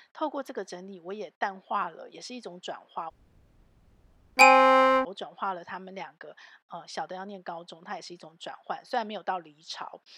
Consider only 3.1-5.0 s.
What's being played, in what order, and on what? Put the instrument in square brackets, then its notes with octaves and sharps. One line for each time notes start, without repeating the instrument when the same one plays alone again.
[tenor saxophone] C4 [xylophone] G5 G#5 D#7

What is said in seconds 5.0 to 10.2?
我转化了他们两个，呃，小的要念高中，它也是一种转换。虽然没有到离巢，